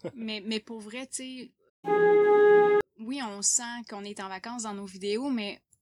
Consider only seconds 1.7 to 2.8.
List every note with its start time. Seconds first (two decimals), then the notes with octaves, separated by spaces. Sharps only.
1.86 G#4
2.25 G#4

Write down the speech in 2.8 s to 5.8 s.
oui, on sent qu'on est en vacances dans nos vidéos, mais